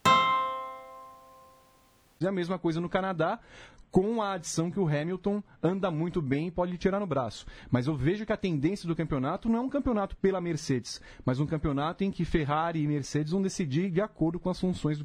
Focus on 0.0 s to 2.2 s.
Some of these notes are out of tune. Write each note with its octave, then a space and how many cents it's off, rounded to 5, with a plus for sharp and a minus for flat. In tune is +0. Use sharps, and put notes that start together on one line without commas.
C4 +0 C5 +5 E5 +40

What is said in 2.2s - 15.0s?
E a mesma coisa no Canadá, com a adição que o Hamilton anda muito bem e pode tirar no braço. Mas eu vejo que a tendência do campeonato não é um campeonato pela Mercedes, mas um campeonato em que Ferrari e Mercedes vão decidir de acordo com as funções do